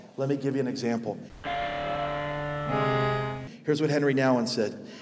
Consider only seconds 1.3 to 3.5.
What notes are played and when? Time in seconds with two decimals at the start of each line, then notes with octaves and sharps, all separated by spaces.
1.45 D3 D4 F5
2.67 C3 G#3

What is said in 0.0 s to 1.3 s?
Let me give you an example.